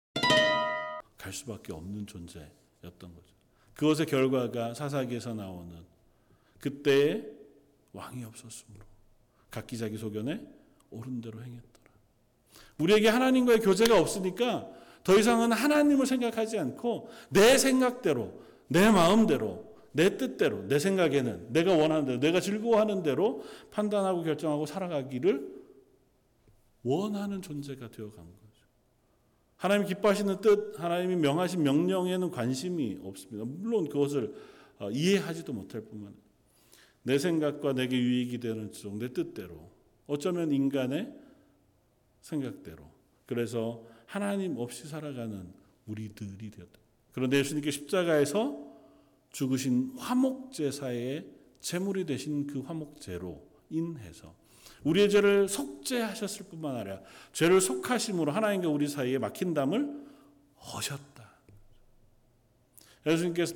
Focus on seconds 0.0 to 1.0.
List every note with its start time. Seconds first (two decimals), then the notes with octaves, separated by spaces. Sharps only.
0.16 F5
0.23 B5
0.30 D#5
0.37 B5